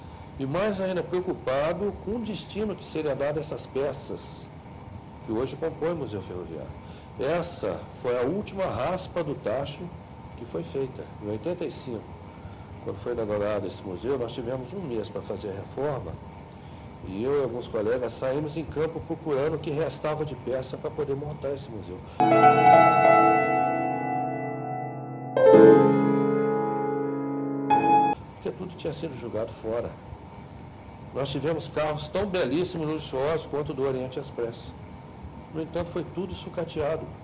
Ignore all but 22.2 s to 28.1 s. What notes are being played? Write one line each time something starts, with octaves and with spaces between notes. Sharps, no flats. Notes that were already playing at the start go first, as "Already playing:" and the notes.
Already playing: C3 E3 A3 F#5 G#5
E5
F#5
F#5
E5
E5
C5
A4
C#3 E3 G#3 G#4
G#5